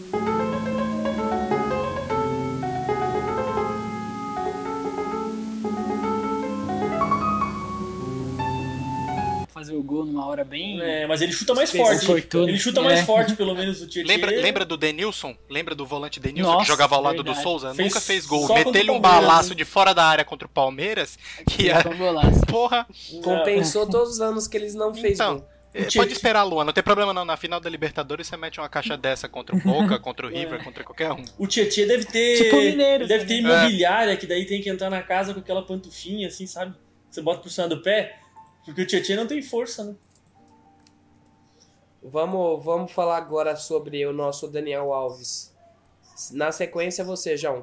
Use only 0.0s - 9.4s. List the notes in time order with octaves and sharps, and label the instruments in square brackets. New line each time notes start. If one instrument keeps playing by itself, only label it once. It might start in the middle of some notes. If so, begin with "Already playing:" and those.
Already playing: [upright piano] F#3
[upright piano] A2 [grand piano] G#4
[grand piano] A4
[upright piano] E3
[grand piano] C5
[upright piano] A2 [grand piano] C#5
[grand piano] C5
[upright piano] A2
[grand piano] C#5
[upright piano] D#4
[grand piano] C#5
[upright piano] C#2
[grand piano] A4
[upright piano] C#2 [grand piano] F#4
[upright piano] C#3 [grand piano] G#4
[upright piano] F#1 [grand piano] C5
[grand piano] C#5
[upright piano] E2
[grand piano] C#5
[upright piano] C3 [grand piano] A4
[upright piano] C3
D#3
[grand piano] F#4
[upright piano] E1
[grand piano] F#4
[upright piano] D#2 [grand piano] G#4
[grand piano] F#4
[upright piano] E1
[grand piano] G#4
[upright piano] A1 [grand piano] A4
[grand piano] C5
[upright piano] F#3 [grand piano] A4
[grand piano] G#4
[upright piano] A1
F#3
C#4
F#3
[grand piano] F#4
[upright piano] C#4 [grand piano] G#4
[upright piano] C#4 [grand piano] A4
[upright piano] F#3 [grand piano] G#4
[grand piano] G#4
[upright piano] A3
[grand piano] A4
[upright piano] A3
A3
[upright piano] G#2 [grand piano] G#4
[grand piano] F#4
[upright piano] C#4
[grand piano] G#4
[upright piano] G#2 [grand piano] A4
[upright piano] C#4 [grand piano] A4
[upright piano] G#2 [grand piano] C5
[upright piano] G#1
[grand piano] F#4
[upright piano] E3 [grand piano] G#4
[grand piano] E5
[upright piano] G#1 [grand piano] C#6
[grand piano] C#6
[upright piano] C#2 [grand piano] D#6
[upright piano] F#3 [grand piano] C#6
[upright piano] C#2
F#3
C3
F#1
[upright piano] C3 [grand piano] A5
[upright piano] E2
C#3
F#2
[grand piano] F#5
[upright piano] F#2 [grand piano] G#5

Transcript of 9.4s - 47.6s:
pra fazer o gol numa hora bem. É, mas ele chuta mais forte. Fortuna. Ele chuta mais é. forte, pelo menos, o Tietê. Lembra, lembra do Denilson? Lembra do volante Denilson Nossa, que jogava ao lado verdade. do Souza? Fez Nunca fez gol. Meteu-lhe um balaço né? de fora da área contra o Palmeiras. Que é. Porra. Compensou todos os anos que eles não fez então, gol. É, pode esperar, Luan, não tem problema não. Na final da Libertadores você mete uma caixa dessa contra o Boca, contra o River, é. contra qualquer um. O Tietchan deve ter. Tipo mineiro. Deve ter imobiliária, é. que daí tem que entrar na casa com aquela pantufinha, assim, sabe? Você bota por cima do pé, porque o Tietchan não tem força, né? Vamos, vamos falar agora sobre o nosso Daniel Alves. Na sequência, você, João,